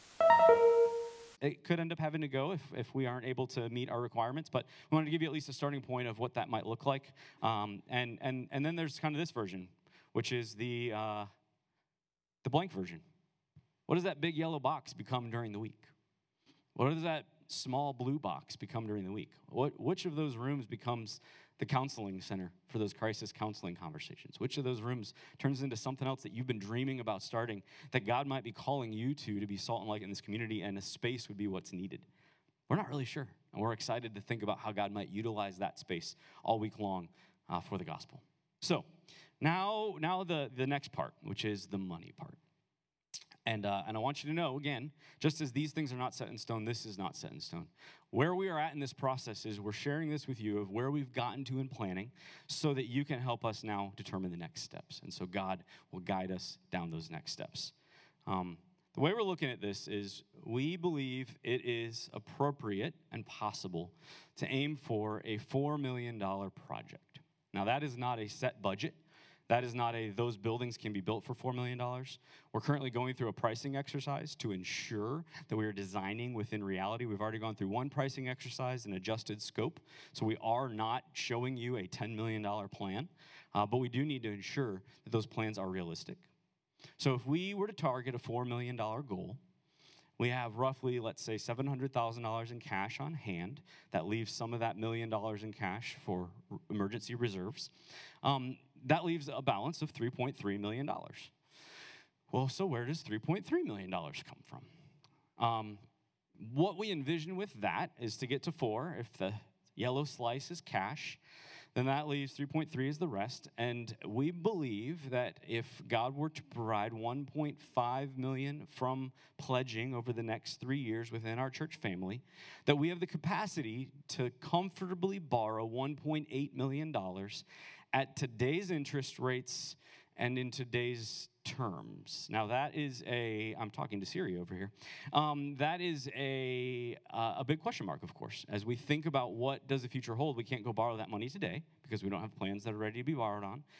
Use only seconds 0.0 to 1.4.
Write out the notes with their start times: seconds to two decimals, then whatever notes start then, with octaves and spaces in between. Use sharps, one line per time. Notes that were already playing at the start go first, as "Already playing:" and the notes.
0.21 E5
0.30 A#5
0.39 E5
0.49 A#4